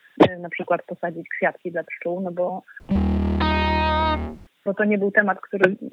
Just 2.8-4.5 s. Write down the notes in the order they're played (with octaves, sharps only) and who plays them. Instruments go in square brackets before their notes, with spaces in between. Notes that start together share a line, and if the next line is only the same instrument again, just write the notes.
[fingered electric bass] D#2 G3
[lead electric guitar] D#4